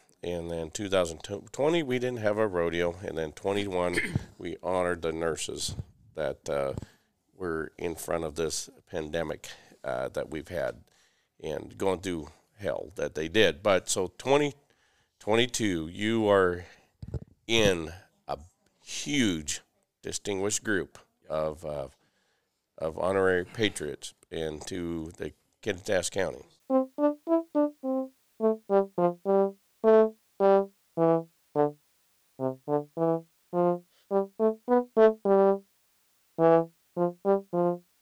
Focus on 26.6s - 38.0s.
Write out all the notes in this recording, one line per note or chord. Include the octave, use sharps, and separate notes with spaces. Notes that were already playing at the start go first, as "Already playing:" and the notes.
C4
D4
E4
D4
C4
A3
G3
F3
G3
A3
G3
E3
D3
C3
D3
E3
F3
G3
A3
B3
A3
G3
E3
F3
G3
F3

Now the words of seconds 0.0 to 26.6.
And then 2020, we didn't have a rodeo. And then 21, we honored the nurses that uh, were in front of this pandemic uh, that we've had and going through hell that they did. But so 2022, you are in a huge, distinguished group of uh, of honorary patriots into the Kittitas County,